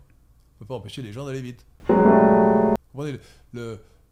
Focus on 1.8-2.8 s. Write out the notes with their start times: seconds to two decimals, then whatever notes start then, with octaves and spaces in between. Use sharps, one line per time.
1.89 F#3 G#3
2.05 G3 A3